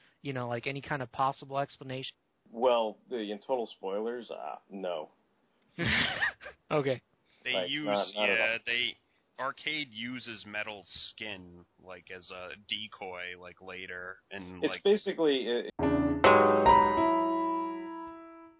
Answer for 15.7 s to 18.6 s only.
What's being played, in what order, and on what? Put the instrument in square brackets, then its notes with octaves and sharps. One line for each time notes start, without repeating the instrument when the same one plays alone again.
[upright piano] E2 C#3 D4
[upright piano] G#2 G4 B4 [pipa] F#3 G#3
[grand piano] A#5 B5
[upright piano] E4